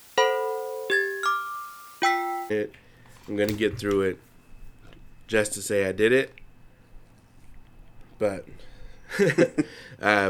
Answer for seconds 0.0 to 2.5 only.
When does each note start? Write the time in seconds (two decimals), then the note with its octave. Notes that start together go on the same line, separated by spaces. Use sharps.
0.18 A4 C5 F#5 B5
0.90 G4 G#6 A6
1.23 D6 F6
2.02 F4 G5 E6 B6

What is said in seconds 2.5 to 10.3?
it. I'm gonna get through it just to say I did it. But uh,